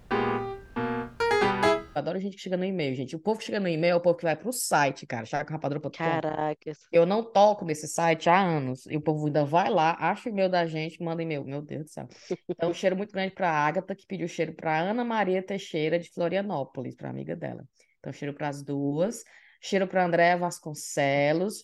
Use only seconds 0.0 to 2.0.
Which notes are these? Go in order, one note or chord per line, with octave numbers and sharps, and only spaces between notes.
A#2 G#3 B3 G4
B2 A#3
A#4
G#4
B2 G3 B3 G4
E4 G#4